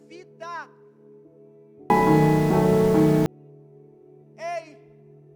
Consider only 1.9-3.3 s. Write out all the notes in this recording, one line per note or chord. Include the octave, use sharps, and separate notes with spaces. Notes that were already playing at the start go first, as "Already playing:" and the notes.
Already playing: D#3 F#3 A3 G#5 B5
D#3
F#3 A3
D#3